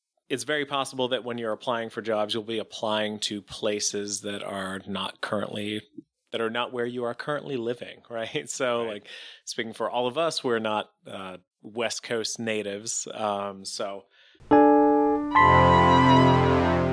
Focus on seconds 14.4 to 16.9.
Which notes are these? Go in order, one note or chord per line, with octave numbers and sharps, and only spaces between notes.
D4 A4 G#5
F2 C3 A5 B5 C6 B6